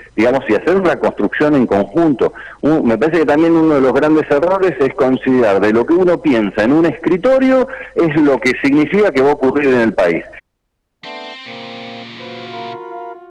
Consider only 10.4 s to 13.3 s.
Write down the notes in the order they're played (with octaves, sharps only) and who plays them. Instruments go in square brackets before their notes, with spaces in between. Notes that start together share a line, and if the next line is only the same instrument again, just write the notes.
[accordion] A3 B3 D4 [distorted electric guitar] C4 C5
[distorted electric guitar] A#2 C#3 [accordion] A#3 C4
[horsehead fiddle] F4 F#4 [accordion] B4 C5
[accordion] A#4 F5 B5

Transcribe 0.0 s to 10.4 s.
digamos, y hacer una construcción en conjunto. me parece que también uno de los grandes errores es considerar de lo que uno piensa en un escritorio es lo que significa que va a ocurrir en el país.